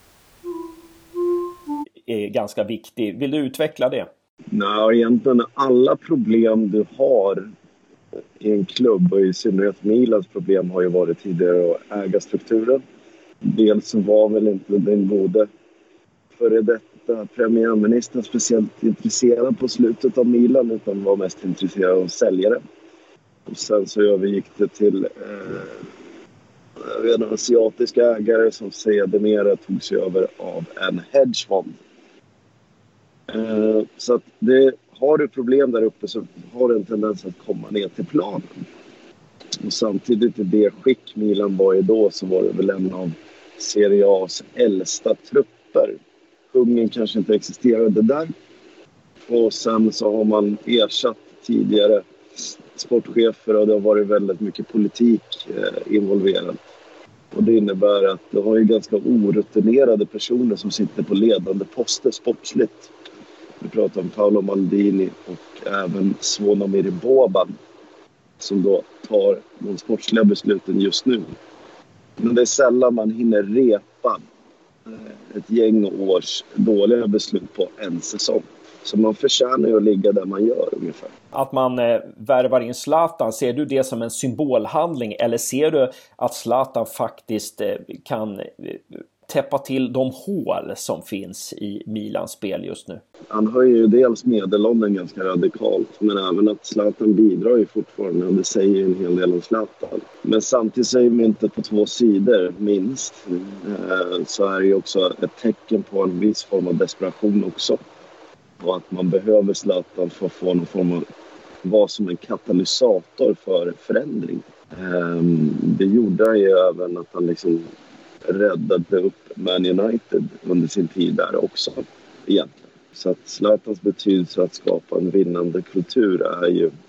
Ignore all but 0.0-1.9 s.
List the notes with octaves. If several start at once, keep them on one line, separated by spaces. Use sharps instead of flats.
F4
E4
F4
D4